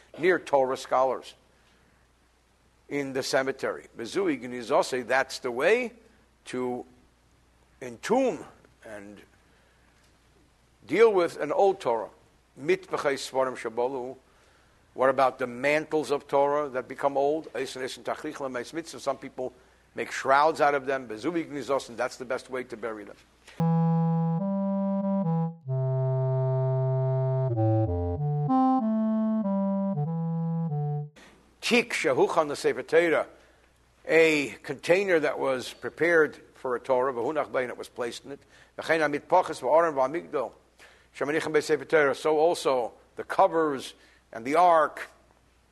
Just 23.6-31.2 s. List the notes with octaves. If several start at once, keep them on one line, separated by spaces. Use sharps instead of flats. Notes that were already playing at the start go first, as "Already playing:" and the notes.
Already playing: E3
G3
G3
E3
C3
A#2
A2
F2
D3
C4
A3
G3
D3
E3
D3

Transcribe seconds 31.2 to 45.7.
Tik shahuchan the Sefer a container that was prepared for a Torah, v'hunach it was placed in it. So also the covers and the ark